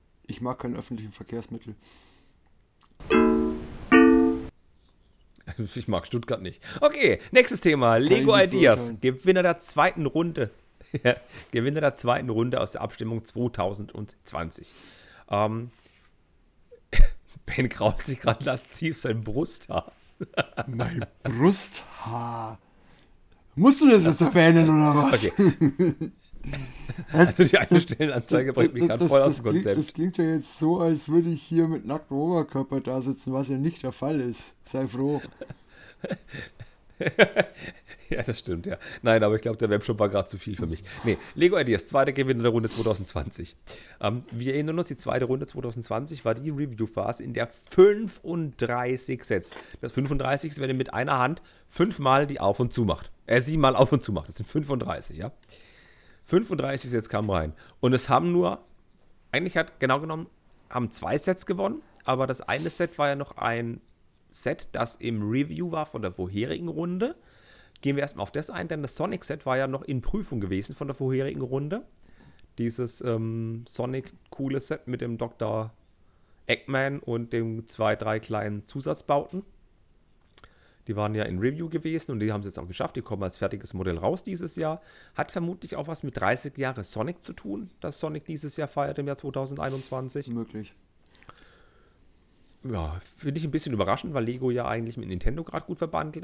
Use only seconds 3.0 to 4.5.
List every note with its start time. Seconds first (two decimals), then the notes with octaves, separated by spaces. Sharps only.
3.10 A#3 D#4 F#4 A4
3.92 C4 E4 A4